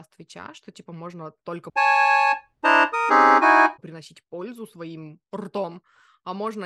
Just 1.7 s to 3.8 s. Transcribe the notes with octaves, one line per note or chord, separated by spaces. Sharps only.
C#5 G#5 A5
D4 E4 C5 D#5 A5 A#5
A#4 D#6
C4 C#4 D#4 G4 G#4
D#4 E4 F#4 G#5